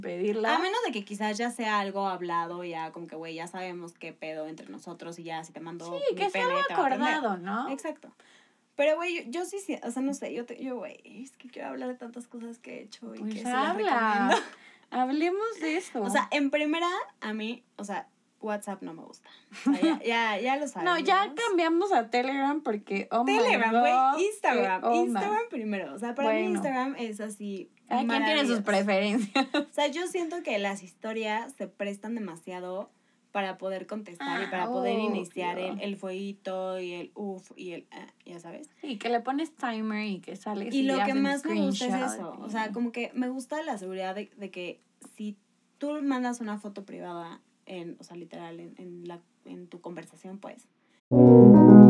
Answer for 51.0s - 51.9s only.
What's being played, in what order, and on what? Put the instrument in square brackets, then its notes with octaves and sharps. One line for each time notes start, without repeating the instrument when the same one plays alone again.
[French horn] B2 [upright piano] C#4
[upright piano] A#3
G#3
[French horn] B2 [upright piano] D#4
[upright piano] G#3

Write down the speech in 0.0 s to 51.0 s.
pedirla. A menos de que quizás ya sea algo hablado, ya como que, güey, ya sabemos qué pedo entre nosotros y ya si te mando Sí, que sea algo acordado, ¿no? Exacto. Pero, güey, yo, sí, sí, o sea, no sé, yo, yo, güey, es que quiero hablar de tantas cosas que he hecho y pues que habla. se Hablemos de eso. O sea, en primera, a mí, o sea, WhatsApp no me gusta. ya, ya, lo sabemos. No, ya cambiamos a Telegram porque, oh Telegram, güey, Instagram. Oh Instagram primero. O sea, para mí Instagram es así. ¿Quién tiene sus preferencias? O sea, yo siento que las historias se prestan demasiado para poder contestar y para ah, poder iniciar el, el fueguito y el uff y el, ah, ya sabes. Y que le pones timer y que sale. Y lo que más me gusta es eso. O sea, como que me gusta la seguridad de, de, que si tú mandas una foto privada, en, o sea, literal, en, en, la, en tu conversación, pues,